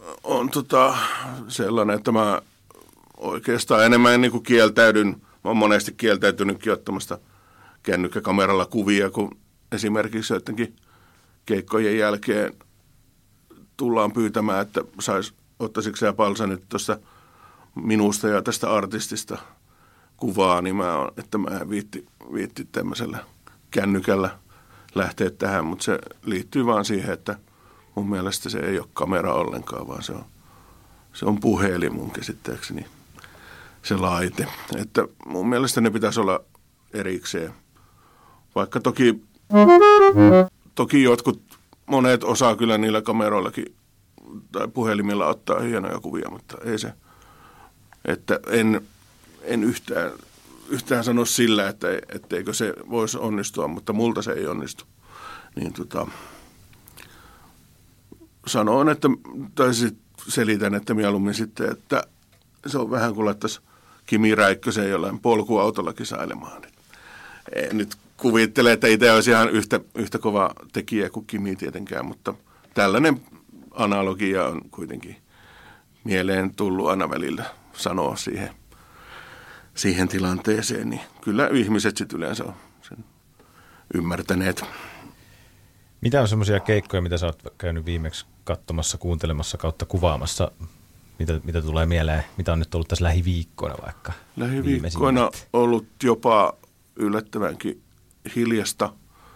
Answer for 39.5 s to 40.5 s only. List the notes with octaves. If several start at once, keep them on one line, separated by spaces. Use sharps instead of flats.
G#3
F4
G#4
G4
G#2
F#3